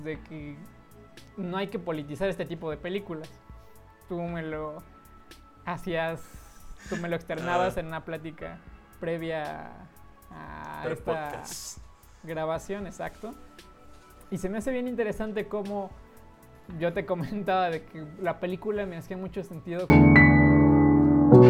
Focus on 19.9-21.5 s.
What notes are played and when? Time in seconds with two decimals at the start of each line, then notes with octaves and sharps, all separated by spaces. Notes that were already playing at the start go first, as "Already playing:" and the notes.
Already playing: E2 D3 A3 C#7
20.16 B6
21.31 B2 F#3 B3